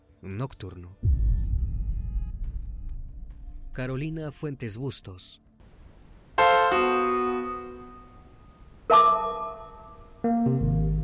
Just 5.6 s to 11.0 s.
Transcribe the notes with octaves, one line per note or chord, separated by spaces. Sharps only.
A4 C5 F5
B3 F#4 D#6
A#4 E5 A5 D6
A#3
C3
G#1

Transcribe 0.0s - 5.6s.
nocturno. Carolina Fuentes Bustos